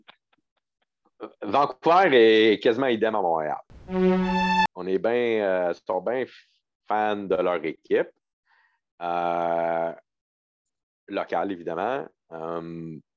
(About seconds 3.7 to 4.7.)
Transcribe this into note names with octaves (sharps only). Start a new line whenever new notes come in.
F#3
A5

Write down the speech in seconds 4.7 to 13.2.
On est bien, euh, sont bien fans de leur équipe. Euh, locale, évidemment. Euh,